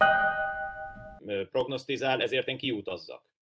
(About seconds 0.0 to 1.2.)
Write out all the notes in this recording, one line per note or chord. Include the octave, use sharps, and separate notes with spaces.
D#5 G5 F#6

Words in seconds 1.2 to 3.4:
prognosztizál, ezért én kiutazzak.